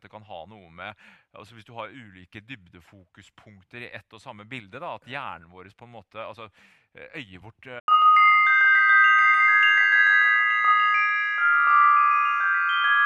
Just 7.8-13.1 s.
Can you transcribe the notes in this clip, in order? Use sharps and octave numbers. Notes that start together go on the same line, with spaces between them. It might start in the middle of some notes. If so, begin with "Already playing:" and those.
D#6
D#6
C7
B6
G6
G6
B6
G6
F7
C7
C7
G#6
F7
B6
G#6
B6
G6
D#6
F7
D#6
F7
D7
D7
D7
F6
D6
D6
B6
D#7
D#7
F7
G6
B6
G7
G#6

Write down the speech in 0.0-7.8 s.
det kan ha noe med altså Hvis du har ulike dybdefokuspunkter i ett og samme bilde, da, at hjernen vår på en måte altså Øyet vårt eh,